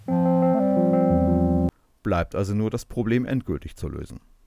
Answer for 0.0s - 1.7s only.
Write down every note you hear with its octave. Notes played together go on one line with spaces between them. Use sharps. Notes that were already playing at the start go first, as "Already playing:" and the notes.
F3 C4
C4
C4
A3
G3 C4
F3
C4
E2
F3